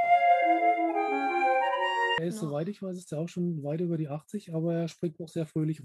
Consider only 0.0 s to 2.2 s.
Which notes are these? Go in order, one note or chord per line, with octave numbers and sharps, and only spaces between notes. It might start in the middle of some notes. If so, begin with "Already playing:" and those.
Already playing: F5
C#5
C5
E4
A4
E4
G#5
G#4 G5
C#4
F4
C5
C#5 A#5
B5
F#4 A#5
A#4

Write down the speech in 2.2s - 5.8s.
der ist, noch. soweit ich weiß, ist er auch schon weit über die 80, aber er springt noch sehr fröhlich